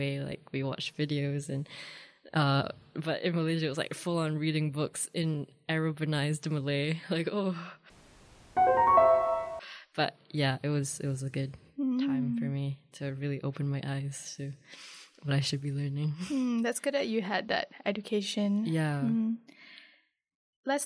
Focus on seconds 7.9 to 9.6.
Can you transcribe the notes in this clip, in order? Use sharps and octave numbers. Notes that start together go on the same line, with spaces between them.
F#5
C5
A#5
C#6
E5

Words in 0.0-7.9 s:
way. Like we watch videos, and uh, but in Malaysia, it was like full on reading books in Arabanized Malay. Like oh,